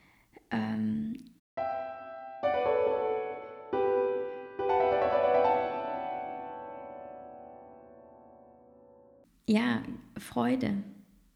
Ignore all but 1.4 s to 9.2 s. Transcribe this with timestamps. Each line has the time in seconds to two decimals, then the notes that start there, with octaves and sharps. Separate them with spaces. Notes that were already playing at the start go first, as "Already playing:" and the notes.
1.57 E5 G5
2.43 D5 F#5
2.54 B4 D5
2.65 A4 C#5
2.87 A4
3.73 G4 B4
4.59 G4 B4
4.69 F#5 A5
4.80 E5 G5
4.91 D5 F#5
5.01 C#5 E5
5.12 B4 D5
5.23 D5 F#5
5.34 E5 G5
5.44 F#5 A5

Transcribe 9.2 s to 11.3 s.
ja, Freude,